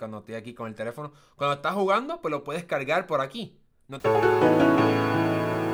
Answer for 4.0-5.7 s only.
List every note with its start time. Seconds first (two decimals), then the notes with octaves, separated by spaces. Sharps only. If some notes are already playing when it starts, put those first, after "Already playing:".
4.04 A2 A4 C#5
4.15 G#4
4.23 F#4 A4
4.41 E3 B3 D#4
4.60 C#4 E4
4.78 A2
5.14 E3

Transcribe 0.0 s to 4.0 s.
cuando estoy aquí con el teléfono, cuando estás jugando, pues lo puedes cargar por aquí. No